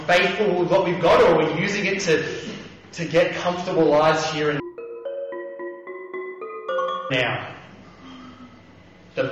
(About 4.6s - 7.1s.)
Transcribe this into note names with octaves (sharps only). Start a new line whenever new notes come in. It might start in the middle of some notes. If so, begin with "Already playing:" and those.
Already playing: F4
A#4
C#5
F4
F4
F#4
F#4
A4
C5 D6
C#6
D6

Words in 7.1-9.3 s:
now? The